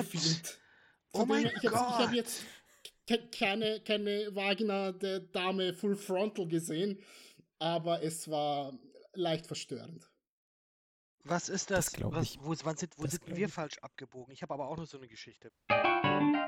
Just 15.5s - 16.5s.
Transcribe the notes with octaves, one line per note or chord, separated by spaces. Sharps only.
G#4 D5 D#5 G5
E4 F4 F#5 G5 C#6
D3 G3 F#4 C#5 B5
D4
D#5 F5 G5 C6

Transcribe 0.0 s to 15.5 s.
gefilmt. Oh Von mein ich habe Gott. hab jetzt ke keine, keine Vagina der Dame Full Frontal gesehen, aber es war leicht verstörend. Was ist das? Das Was, ich. wo wann sind, wo Das sind wir ich. falsch abgebogen? Ich habe aber auch noch so eine Geschichte.